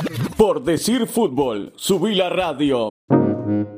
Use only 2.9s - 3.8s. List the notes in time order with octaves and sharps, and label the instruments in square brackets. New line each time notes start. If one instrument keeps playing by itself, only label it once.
[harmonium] G#2 [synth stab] C#3 F#3 A#3 D#4
[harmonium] A#2
G#2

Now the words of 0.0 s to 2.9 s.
Por decir fútbol, subí la radio.